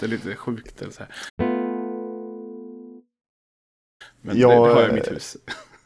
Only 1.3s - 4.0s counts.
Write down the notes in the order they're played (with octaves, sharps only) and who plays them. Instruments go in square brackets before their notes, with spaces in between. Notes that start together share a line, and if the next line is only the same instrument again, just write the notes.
[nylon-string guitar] A3 B3 F4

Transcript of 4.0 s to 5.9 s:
Men Ja, det, det har jag i mitt hus.